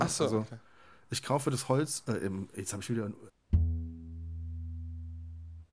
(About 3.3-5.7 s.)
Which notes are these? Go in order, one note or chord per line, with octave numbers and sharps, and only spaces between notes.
E2 B3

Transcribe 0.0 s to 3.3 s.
Ach so, Also okay. Ich kaufe das Holz äh, im, jetzt habe ich wieder